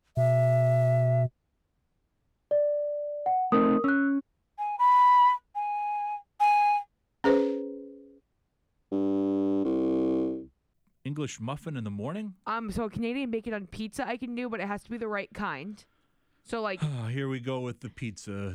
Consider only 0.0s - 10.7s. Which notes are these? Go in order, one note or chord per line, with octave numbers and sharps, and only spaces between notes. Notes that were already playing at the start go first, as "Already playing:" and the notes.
B2 E5
D5
F#5
A3 C4 D#4 A#4 D#6
C#4 E6 F#6
G#5
B5
G#5
G#5
C#4 G#4 B4 C5
G2
C2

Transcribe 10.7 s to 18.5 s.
English muffin in the morning? Um, so Canadian bacon on pizza I can do, but it has to be the right kind. So like, Oh, here we go with the pizza.